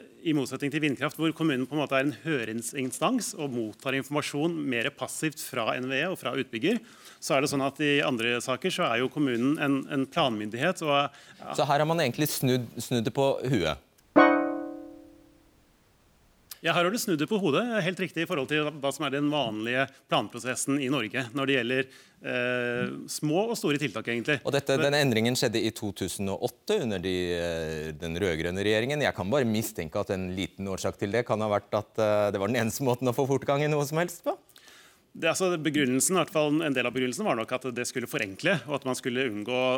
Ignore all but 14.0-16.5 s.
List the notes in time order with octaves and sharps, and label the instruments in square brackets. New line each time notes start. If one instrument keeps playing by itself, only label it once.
[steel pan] D4 E4 C5 D#5 F#5 C#6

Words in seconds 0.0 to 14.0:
i motsetning til vindkraft, hvor kommunen på en måte er en høringsinstans og mottar informasjon mer passivt fra NVE og fra utbygger, så er det sånn at I andre saker så er jo kommunen en, en planmyndighet. Og, ja. Så her har man egentlig snudd, snudd det på huet?